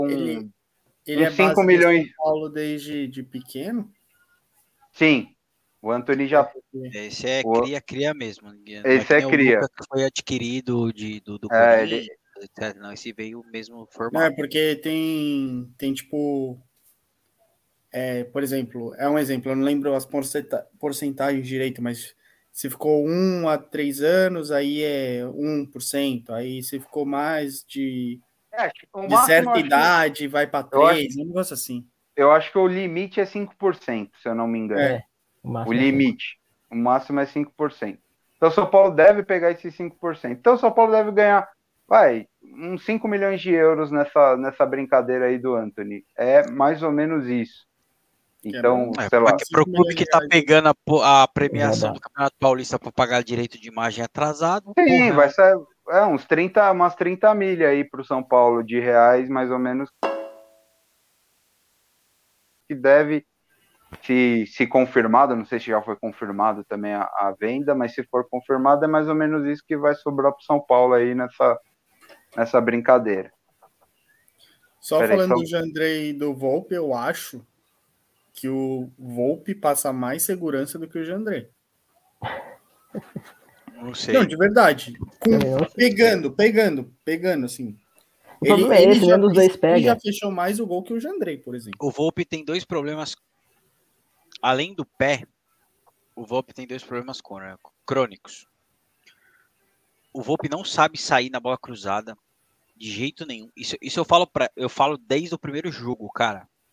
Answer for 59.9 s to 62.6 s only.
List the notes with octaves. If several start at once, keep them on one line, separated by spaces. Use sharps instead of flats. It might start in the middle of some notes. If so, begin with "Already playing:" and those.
E4 C#5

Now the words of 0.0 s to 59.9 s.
com Ele, ele é 5 base do milhões. São Paulo desde de pequeno? Sim, o Anthony já. Esse é O- cria, cria mesmo. Não Esse é o cria. Foi adquirido de, do, do É, etc. Não, esse veio mesmo Não, é formado. porque tem, tem tipo. É, por exemplo, é um exemplo, eu não lembro as porcenta- porcentagens direito, mas se ficou 1 a 3 anos, aí é 1%. Aí se ficou mais de, É, tipo, de certa acho que- idade, vai para eu acho 3, um negócio assim. eu acho que o limite é 5%, se eu não me engano. É. O, O máximo é limite. O máximo é 5%. Então o São Paulo deve pegar esses 5%. Então o São Paulo deve ganhar, vai, uns 5 milhões de euros nessa, nessa brincadeira aí do Anthony. É mais ou menos isso. Então, É, sei lá. pro cinco clube que tá reais. pegando a, a premiação do Campeonato Paulista para pagar direito de imagem atrasado, Sim, porra, vai ser é, uns 30, umas 30 milha aí pro São Paulo de reais, mais ou menos,